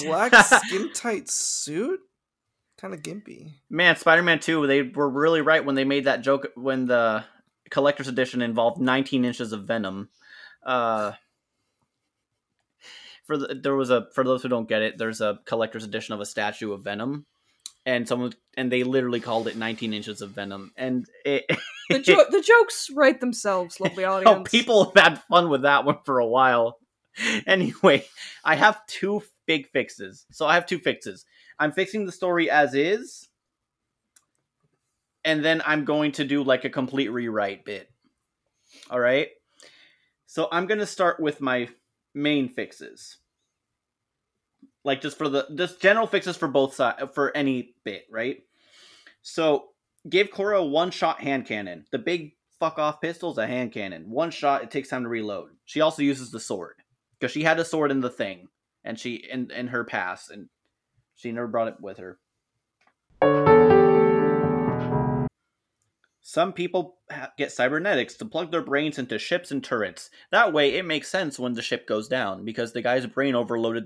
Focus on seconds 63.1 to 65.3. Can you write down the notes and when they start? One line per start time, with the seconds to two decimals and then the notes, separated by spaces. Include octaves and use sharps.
63.22 D3 C#5
63.46 E2 A4
63.70 E2 G4
63.95 A3
64.19 D3
64.43 E2
64.67 B2
64.92 C#2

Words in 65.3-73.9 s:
Some people ha- get cybernetics to plug their brains into ships and turrets. That way, it makes sense when the ship goes down because the guy's brain overloaded